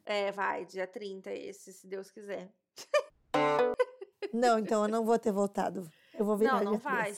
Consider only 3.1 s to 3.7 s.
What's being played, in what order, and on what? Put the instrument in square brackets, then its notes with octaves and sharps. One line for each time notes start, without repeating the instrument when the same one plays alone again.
[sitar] D3 [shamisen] C4
[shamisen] B3